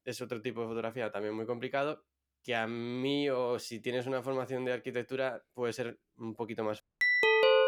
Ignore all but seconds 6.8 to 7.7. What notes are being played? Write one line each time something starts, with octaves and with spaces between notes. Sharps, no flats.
B6
A4
C5